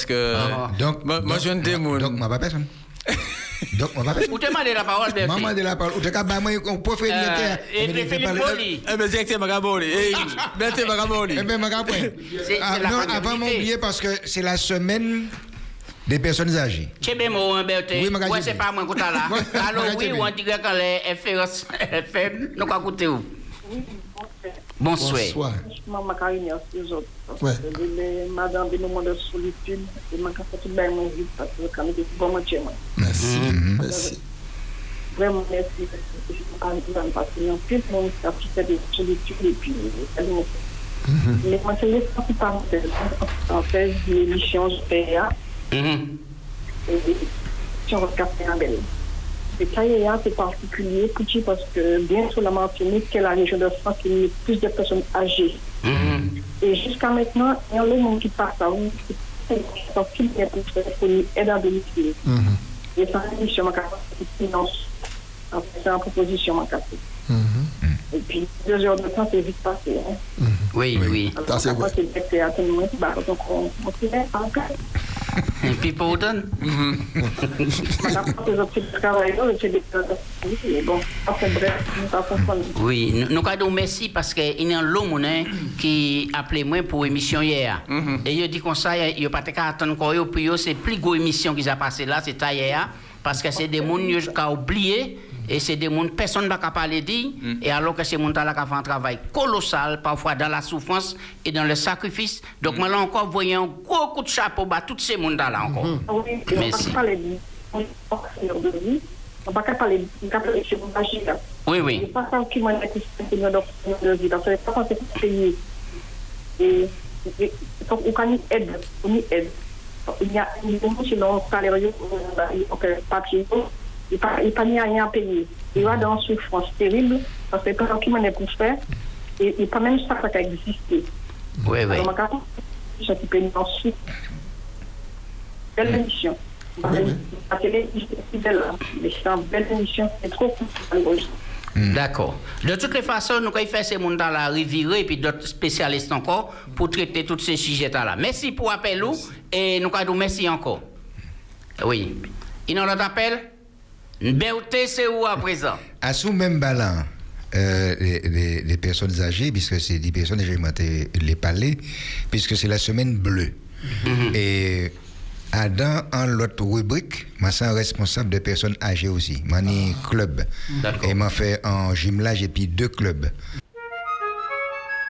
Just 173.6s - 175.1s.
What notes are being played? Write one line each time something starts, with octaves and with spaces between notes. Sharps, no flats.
A#4
F5
D#6
G#4
E6
C#5
A5
G#6